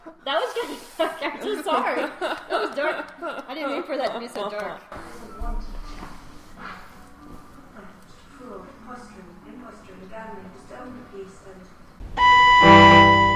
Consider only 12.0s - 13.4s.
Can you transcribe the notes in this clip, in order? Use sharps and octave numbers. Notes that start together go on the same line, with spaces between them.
B5
G2 E3 G3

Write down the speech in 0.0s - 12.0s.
That was kind of dark. I'm so sorry. That was dark. I didn't mean for that to be so dark. Fraud, posturing, impostering, gambling, disturbing the peace, and